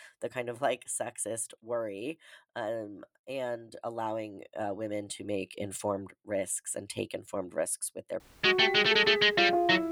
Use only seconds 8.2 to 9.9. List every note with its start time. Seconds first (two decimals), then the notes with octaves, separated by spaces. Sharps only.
8.44 G#3 F#4
8.59 A3 G4
8.75 G#3 G#4
8.86 A3
8.91 G#3 A4
9.07 A3 G#4
9.22 G#3
9.37 G3 F4
9.53 F4
9.69 F#3 E4